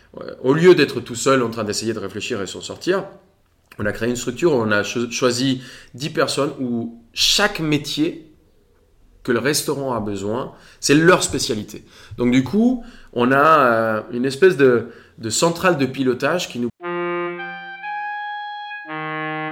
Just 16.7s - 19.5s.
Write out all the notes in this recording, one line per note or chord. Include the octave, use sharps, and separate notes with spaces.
F3
G5
G#5
D#3